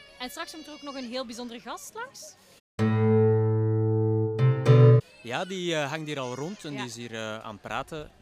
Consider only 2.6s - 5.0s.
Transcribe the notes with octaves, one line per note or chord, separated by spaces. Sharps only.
A2
C3
B2 D3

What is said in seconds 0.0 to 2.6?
en straks komt er ook nog een heel bijzondere gast langs.